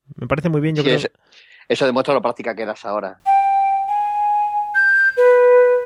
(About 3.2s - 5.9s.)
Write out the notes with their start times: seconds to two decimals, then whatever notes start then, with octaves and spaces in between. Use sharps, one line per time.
3.26 G5
3.88 G#5
4.75 G6
5.17 B4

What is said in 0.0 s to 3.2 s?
Me parece muy bien, yo Sí, creo. eso, eso demuestra lo práctica que eras ahora.